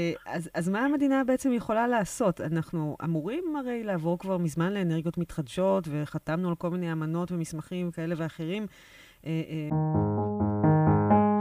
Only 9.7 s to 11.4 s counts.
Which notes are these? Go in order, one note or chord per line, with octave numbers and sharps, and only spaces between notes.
D#3
G#2
G#3
G#2
D#3
G#2
G#3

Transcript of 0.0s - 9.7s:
אז, אז מה המדינה בעצם יכולה לעשות? אנחנו אמורים הרי לעבור כבר מזמן לאנרגיות מתחדשות, וחתמנו על כל מיני אמנות ומסמכים כאלה ואחרים. Uh,